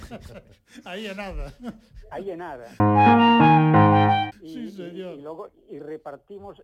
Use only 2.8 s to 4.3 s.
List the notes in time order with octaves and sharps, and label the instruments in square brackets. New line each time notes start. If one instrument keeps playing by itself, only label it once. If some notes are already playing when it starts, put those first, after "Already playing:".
Already playing: [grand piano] G#2
[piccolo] G#5
[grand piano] A#3
[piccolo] A#5
[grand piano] D#3 [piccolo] G#5
[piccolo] G5
[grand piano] G#2 [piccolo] G5
[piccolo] G5
G5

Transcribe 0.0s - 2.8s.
Aí é nada. Aí é nada.